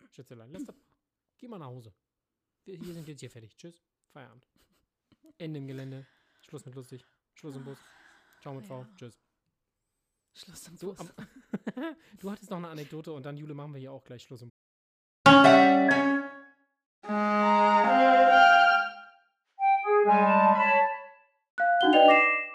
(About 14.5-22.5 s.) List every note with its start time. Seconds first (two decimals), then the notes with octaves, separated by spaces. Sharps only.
15.26 C#4
15.44 G3 E5 F#5
15.91 C#4 C#5
17.06 G#3
17.43 A#5
17.88 C4 F5
18.30 G5 F6
19.59 G5
19.83 G#4
20.06 G3 G#3 G#5
20.26 A5
20.54 C#5 A5 B5
21.58 F5 F#6
21.81 D4 D#4 F#4 F#5 G7
21.93 B4 D5 D#5 G5 F7
22.08 D6 A#6 C7 E7